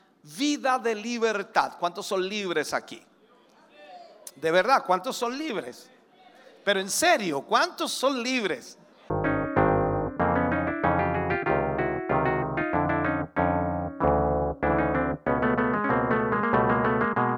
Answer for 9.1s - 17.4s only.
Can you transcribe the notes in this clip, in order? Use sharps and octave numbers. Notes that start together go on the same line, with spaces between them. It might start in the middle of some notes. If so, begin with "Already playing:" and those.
Already playing: G#1 G2 D#3
C#4 D#4
G#1 G2 D#3 C4 D4
F2 C#3 E3 A#3 C4
B3 C#4
C#4 D#4
D4 E4
F2 C#3 E3 C#4 D#4
F4 G4
F#4 G#4
F4 G4
C#2 C3 D#3 F4 G4
E4 F#4
C#2 C3 D#3 F4 G4
F#4 G#4
D#4 F4
F2 D3 D4 E4
D4 E4
C#4 D#4
F2 D3 C#4 D#4
D2 C#3 E3
D2 C#3 E3 D4 E4
C#4 D#4
C4 D4
C#2 B2 B3 C#4
A3 B3
A3 B3
G#3
C#4
C#2 B2 A#3 C4
A3 B3
G#3 A#3
A#3
C#2 B2 G3 A3
G#3 A#3
A3 B3
G#3 A#3
B2 G#3 A#3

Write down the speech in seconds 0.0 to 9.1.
vida de libertad. ¿Cuántos son libres aquí? De verdad, ¿cuántos son libres? Pero en serio, ¿cuántos son libres?